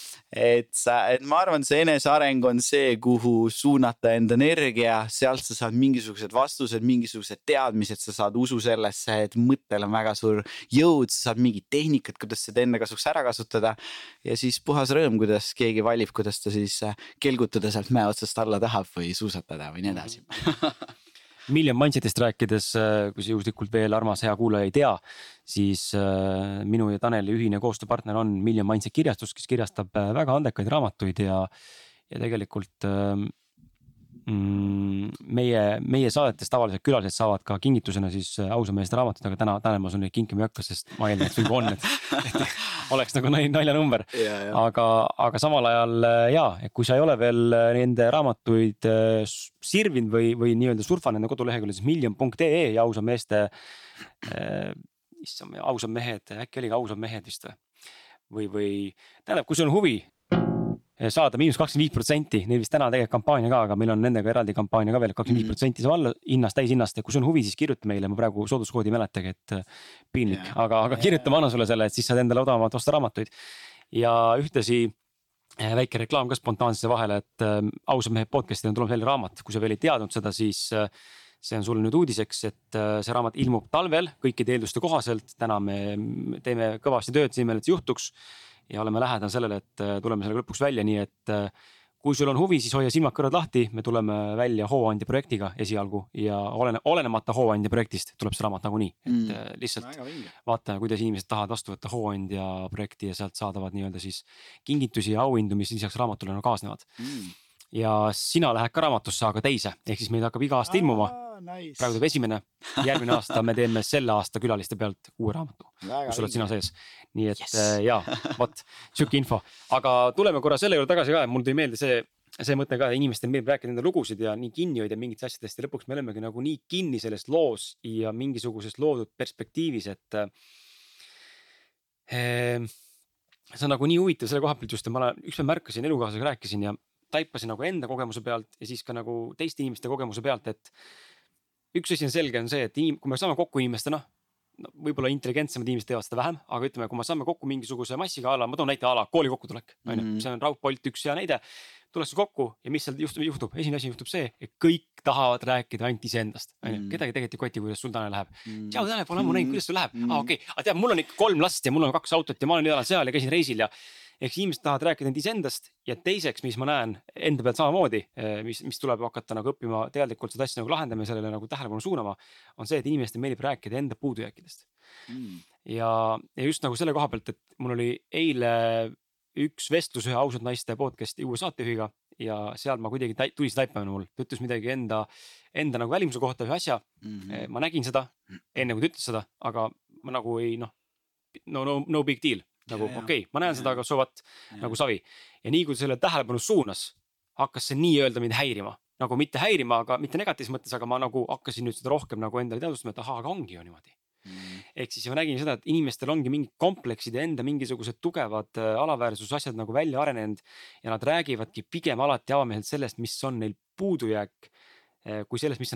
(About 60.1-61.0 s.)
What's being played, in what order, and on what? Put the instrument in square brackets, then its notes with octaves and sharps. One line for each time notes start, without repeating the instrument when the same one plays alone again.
[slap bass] A1 B2 F3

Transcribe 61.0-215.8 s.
saada miinus kakskümmend viis protsenti, neil vist täna tegelikult kampaania ka, aga meil on nendega eraldi kampaania ka veel, kakskümmend viis protsenti saab alla hinnast, täishinnast ja kui sul on huvi, siis kirjuta meile, ma praegu sooduskoodi ei mäletagi, et äh, piinlik yeah., aga, aga kirjuta, ma annan sulle selle, et siis saad endale odavamalt osta raamatuid. ja ühtlasi äh, väike reklaam ka spontaansesse vahele, et äh, ausad mehed podcast'il on tulemas välja raamat, kui sa veel ei teadnud seda, siis äh, see on sulle nüüd uudiseks, et see raamat ilmub talvel kõikide eelduste kohaselt, täna me teeme kõvasti tööd selle nimel, et see juhtuks ja oleme lähedal sellele, et äh, tuleme sellega lõpuks välja, nii et äh, kui sul on huvi, siis hoia silmad-kõrvad lahti, me tuleme välja hooandja projektiga esialgu ja olene, olenemata hooandja projektist tuleb see raamat nagunii, et mm, äh, lihtsalt vaatame, kuidas inimesed tahavad vastu võtta hooandja projekti ja sealt saadavad nii-öelda siis kingitusi ja auhindu, mis lisaks raamatule no kaasnevad. Mm. ja sina lähed ka raamatusse, aga teise, ehk siis meid hakkab iga aasta ilmuma nice. praegu tuleb esimene, järgmine aasta me teeme selle aasta külaliste pealt uue raamatu, kus oled sina sees. nii et yes. äh, jaa, vot sihuke info, aga tuleme korra selle juurde tagasi ka, mul tuli meelde see see mõte ka, inimestel meeldib rääkida enda lugusid ja nii kinni hoida mingitest asjadest ja lõpuks me olemegi nagu nii kinni selles loos ja mingisuguses loodud perspektiivis, et äh,. see on nagu nii huvitav selle koha pealt just, et ma ükspäev märkasin elukaaslasega rääkisin ja taipasin nagu enda kogemuse pealt ja siis ka nagu teiste inimeste kogemuse pealt, et üks asi on selge, on see, et inim-, kui me saame kokku inimestena no võib-olla intelligentsemad inimesed teevad seda vähem, aga ütleme, kui me saame kokku mingisuguse massiga a la, ma toon näite a la kooli kokkutulek, on ju, mhm. see on raudpolt üks hea näide. tullakse kokku ja mis seal juhtub, juhtub, esimene asi juhtub see, et kõik tahavad rääkida ainult iseendast, on ju, mhm. kedagi tegelikult ei koti, kuidas sul täna läheb mm.. tšau Tanel, pole ammu näinud, kuidas sul läheb mm., aa okei okay., aga tead, mul on ikka kolm last ja mul on kaks autot ja ma olen elanud seal ja käisin reisil ja ehk inimesed tahavad rääkida end iseendast ja teiseks, mis ma näen enda pealt samamoodi, eh, mis, mis tuleb hakata nagu õppima teadlikult seda asja nagu lahendama ja sellele nagu tähelepanu suunama. on see, et inimestele meeldib rääkida enda puudujääkidest mm.. ja, ja just nagu selle koha pealt, et mul oli eile üks vestlus ühe ausalt naiste podcast'i uue saatejuhiga ja seal ma kuidagi tuli see taipamine mul, ta ütles midagi enda, enda nagu välimuse kohta ühe asja mm. -hmm. ma nägin seda enne kui ta ütles seda, aga ma nagu ei noh, no no no big deal nagu okei okay,, ma näen ja, seda, aga so what, nagu savi. ja nii kui selle tähelepanu suunas, hakkas see nii-öelda mind häirima. nagu mitte häirima, aga mitte negatiivses mõttes, aga ma nagu hakkasin nüüd seda rohkem nagu endale teadvustama, et ahaa, aga ongi ju niimoodi mm.. ehk siis ma nägin seda, et inimestel ongi mingid kompleksid ja enda mingisugused tugevad äh, alaväärsuse asjad nagu välja arenenud. ja nad räägivadki pigem alati avameelselt sellest, mis on neil puudujääk äh, kui sellest, mis